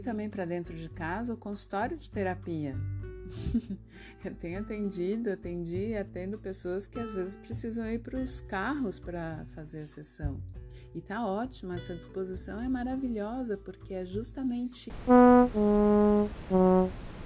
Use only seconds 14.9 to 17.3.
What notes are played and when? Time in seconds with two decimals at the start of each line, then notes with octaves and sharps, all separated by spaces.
15.09 B3
15.56 G#3
16.51 F#3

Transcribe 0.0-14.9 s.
também para dentro de casa o consultório de terapia. eu tenho atendido, atendi e atendo pessoas que às vezes precisam ir para os carros para fazer a sessão. E tá ótimo, essa disposição é maravilhosa, porque é justamente